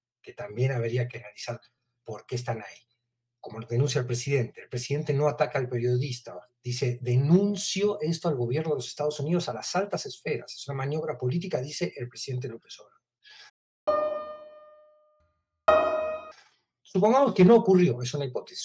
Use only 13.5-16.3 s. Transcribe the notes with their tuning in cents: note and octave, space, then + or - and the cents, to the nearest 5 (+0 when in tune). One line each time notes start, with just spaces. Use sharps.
D#5 -45
D#5 +5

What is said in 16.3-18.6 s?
Supongamos que no ocurrió, es una hipótesis.